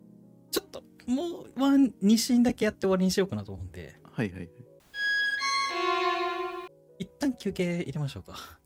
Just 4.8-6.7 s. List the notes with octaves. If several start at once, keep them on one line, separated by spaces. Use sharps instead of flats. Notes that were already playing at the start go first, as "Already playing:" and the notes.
G#6
C#6 C7
F4 F#4